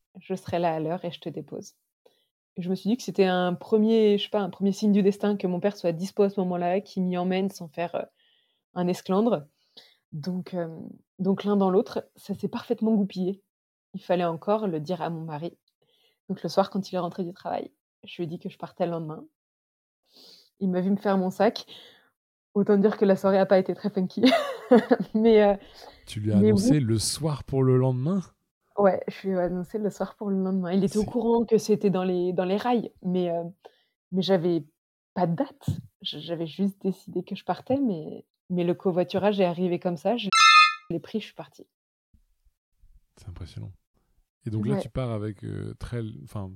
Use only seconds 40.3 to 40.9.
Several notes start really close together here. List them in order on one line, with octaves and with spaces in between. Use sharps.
E6 C7 A6 D#6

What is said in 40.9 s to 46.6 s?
l'ai pris, je suis partie. C'est impressionnant. Et donc là, Ouais. tu pars avec, heu, très